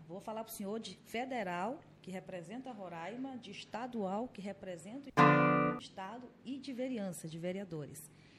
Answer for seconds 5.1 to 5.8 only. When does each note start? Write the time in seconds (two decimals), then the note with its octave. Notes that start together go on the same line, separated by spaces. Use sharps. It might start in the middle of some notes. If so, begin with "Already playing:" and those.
5.17 D3 F3 B3 D4